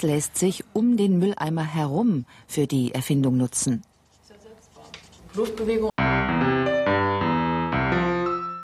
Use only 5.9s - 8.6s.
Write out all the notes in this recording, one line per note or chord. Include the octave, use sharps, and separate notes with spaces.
C2
E2
C3
D5
G2
E2
C2
F3
E6